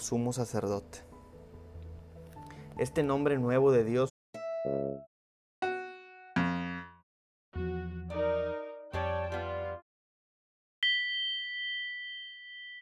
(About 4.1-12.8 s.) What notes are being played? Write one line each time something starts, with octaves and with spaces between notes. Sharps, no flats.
E5
C#2
F#4
F2
E2 F3 F#4
D#4 A#4 D5
F2 F3 G3 C#5 D5 G5 A5
G3 B3 F4
B6 G7